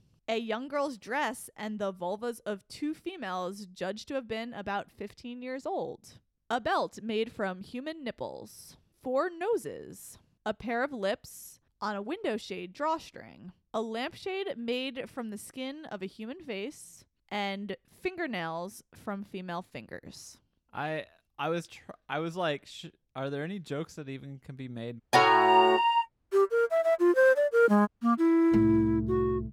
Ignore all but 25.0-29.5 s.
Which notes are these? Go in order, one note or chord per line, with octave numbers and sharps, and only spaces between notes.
A2 F#4 G#5 A#5
G4
A#4
E5
E5
F4
C5
D5
A#4
G#3
A#3
E4
C2 A2
F#4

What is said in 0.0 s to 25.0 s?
A young girl's dress and the vulvas of two females judged to have been about 15 years old. A belt made from human nipples. Four noses. A pair of lips on a window shade drawstring. A lampshade made from the skin of a human face. And fingernails from female fingers. I I was tr- I was like, sh- are there any jokes that even can be made?